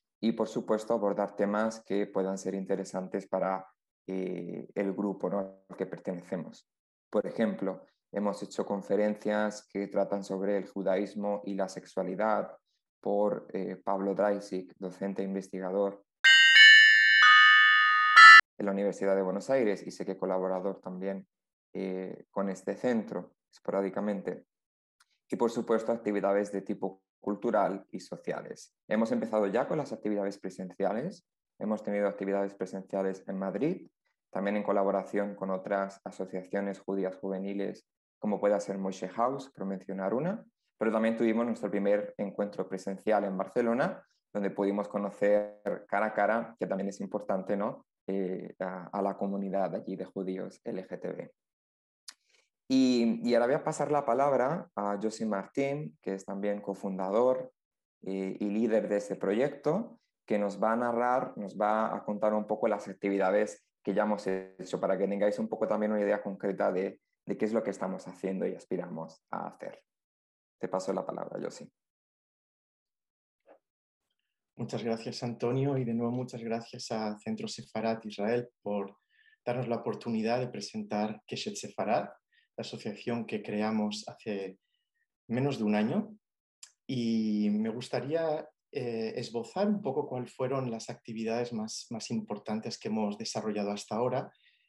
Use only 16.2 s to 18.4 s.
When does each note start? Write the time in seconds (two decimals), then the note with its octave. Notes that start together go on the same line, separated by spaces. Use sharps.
16.24 G6 A#6 C7 F7 F#7
16.55 A6 C#7 F#7
17.22 D#6 F#6
18.16 E6 F6 A6 B6 F7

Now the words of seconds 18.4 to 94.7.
en la Universidad de Buenos Aires y sé que colaborador también con este centro esporádicamente. Y por supuesto actividades de tipo cultural y sociales. Hemos empezado ya con las actividades presenciales. Hemos tenido actividades presenciales en Madrid, también en colaboración con otras asociaciones judías juveniles como pueda ser Moshe House, por mencionar una, pero también tuvimos nuestro primer encuentro presencial en Barcelona, donde pudimos conocer cara a cara, que también es importante, ¿no? Eh, a, la comunidad allí de judíos LGTB. Y, ahora voy a pasar la palabra a Josie Martín, que es también cofundador eh, y líder de este proyecto, que nos va a narrar, nos va a contar un poco las actividades que ya hemos hecho, para que tengáis un poco también una idea concreta de, qué es lo que estamos haciendo y aspiramos a hacer. Te paso la palabra, Josi. Muchas gracias, Antonio, y de nuevo muchas gracias a Centro Sefarat Israel por darnos la oportunidad de presentar Keshet Sefarat, la asociación que creamos hace menos de un año. Y me gustaría eh, esbozar un poco cuáles fueron las actividades más, más importantes que hemos desarrollado hasta ahora.